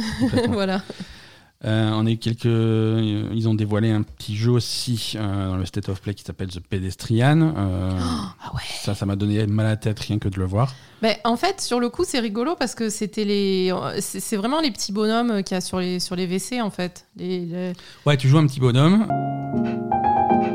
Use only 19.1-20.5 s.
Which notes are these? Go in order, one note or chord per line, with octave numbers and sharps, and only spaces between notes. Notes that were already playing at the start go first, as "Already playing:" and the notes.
Already playing: C#3 G#3 F5
A#2 G#3
G5
G#5
G5
A#2 F3 G#3 G5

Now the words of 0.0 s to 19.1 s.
complètement. voilà. Euh, on a eu quelques, euh, ils ont dévoilé un petit jeu aussi euh, dans le State of Play qui s'appelle The Pedestrian. Euh, Ah ouais. ça, ça m'a donné mal à la tête rien que de le voir. Ben, en fait, sur le coup, c'est rigolo parce que c'était les, c'est vraiment les petits bonhommes qu'il y a sur les, sur les WC, en fait. Les, les- Ouais, tu joues un petit bonhomme.